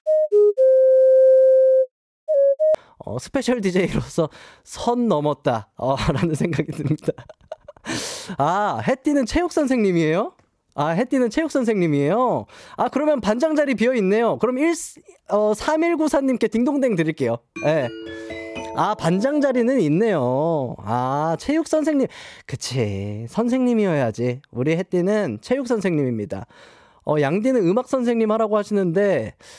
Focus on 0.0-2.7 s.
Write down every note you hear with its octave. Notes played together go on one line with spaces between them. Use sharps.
D#5
G#4
C5
D#5
C#5
D#5